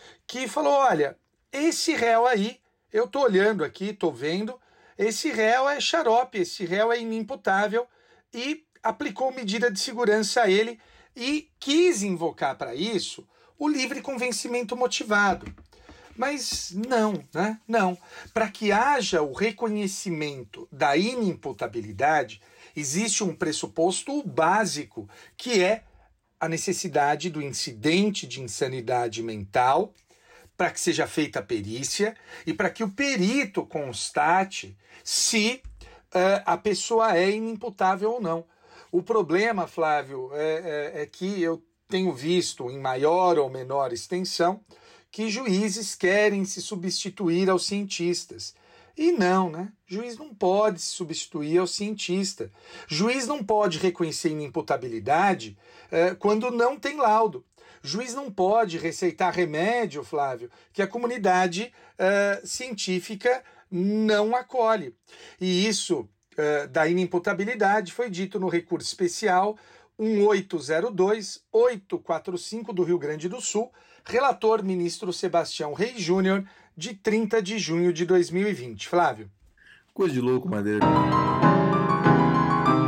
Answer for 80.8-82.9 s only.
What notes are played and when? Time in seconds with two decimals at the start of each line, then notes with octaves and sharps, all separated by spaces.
80.81 F#1 E2 C3 D#3 G3 A#5
80.96 B5
81.12 C6
81.27 B5
81.42 F#2 C#3 E3 G3 C6
81.73 D6
81.89 C#6
82.04 D#2 C#3 E3 G#3 B3 C6
82.19 B5
82.34 C6
82.50 C#6
82.66 C3 D#3 D6